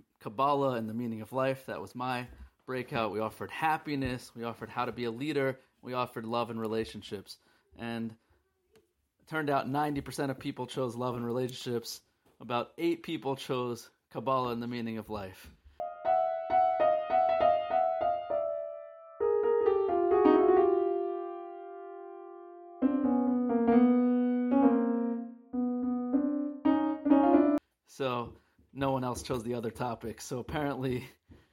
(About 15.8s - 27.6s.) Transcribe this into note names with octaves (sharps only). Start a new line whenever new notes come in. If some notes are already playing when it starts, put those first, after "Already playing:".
Already playing: D#5 F5
E5 F#5
E5 F#5
D#5 F5
E5 F#5
E5
D#5 F5
E5 F#5
D#5 F5
D5 E5
G#4 A#4
G#4 A#4
G#4
G4 A4
F4 G4
F#4 G#4
D#4
E4
F4
F#4
F4 G4
C4 D4
B3 C#4
B3
A#3
A#3
B3
C#4
A#3 C4
B3
B3
C4 D4
C#4 D#4
D4
C#4 D#4
F4
D4 E4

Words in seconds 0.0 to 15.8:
Kabbalah and the meaning of life. That was my breakout. We offered happiness. We offered how to be a leader. We offered love and relationships. And turned out 90% of people chose love and relationships. About eight people chose Kabbalah and the meaning of life.